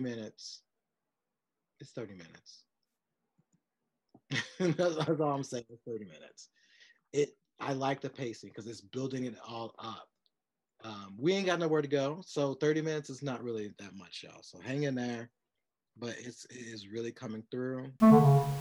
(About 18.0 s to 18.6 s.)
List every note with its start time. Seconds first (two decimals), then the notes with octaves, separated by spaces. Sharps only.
18.02 A3
18.11 D3
18.20 C#3